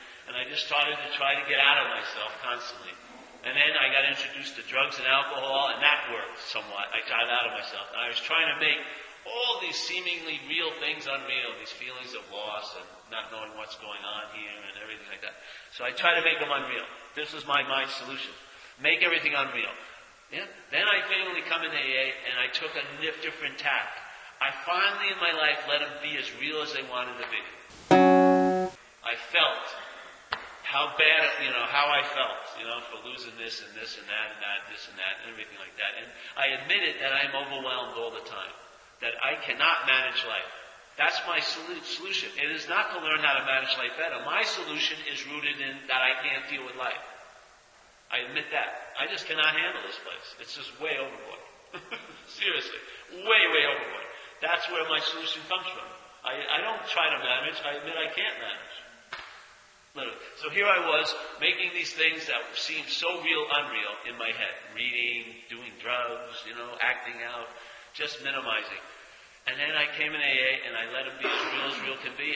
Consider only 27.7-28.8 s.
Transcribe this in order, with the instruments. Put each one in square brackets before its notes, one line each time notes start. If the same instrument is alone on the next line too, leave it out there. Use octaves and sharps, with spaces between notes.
[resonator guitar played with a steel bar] F#3 [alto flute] C#4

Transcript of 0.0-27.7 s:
and I just started to try to get out of myself constantly. And then I got introduced to drugs and alcohol, and that worked somewhat. I got out of myself. I was trying to make all these seemingly real things unreal, these feelings of loss and not knowing what's going on here and everything like that. So I try to make them unreal. This is my mind solution. Make everything unreal. Yeah? Then I finally come into AA and I took a different tack. I finally in my life let them be as real as they wanted to be.